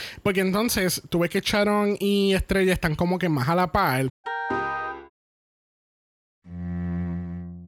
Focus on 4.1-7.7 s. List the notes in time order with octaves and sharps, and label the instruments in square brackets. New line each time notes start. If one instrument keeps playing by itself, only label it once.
[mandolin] A#4 [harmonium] G5
[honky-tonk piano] C#2 G4 [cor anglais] D#5
[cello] F2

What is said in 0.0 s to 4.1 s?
Porque entonces tú ves que Sharon y Estrella están como que más a la par,